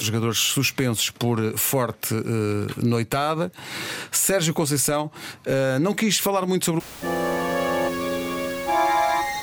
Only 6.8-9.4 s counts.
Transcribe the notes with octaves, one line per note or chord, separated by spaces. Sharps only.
F2 E3 F3 C#5 D5
G#3 D6
E4 F4 G#5 D6 A#6 C7